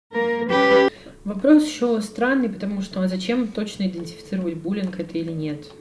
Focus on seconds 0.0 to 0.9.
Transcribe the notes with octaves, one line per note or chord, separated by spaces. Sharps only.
A#3 A#4
C#4 G4 B4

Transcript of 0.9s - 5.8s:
Вопрос еще странный, потому что а зачем точно идентифицировать буллинг это или нет?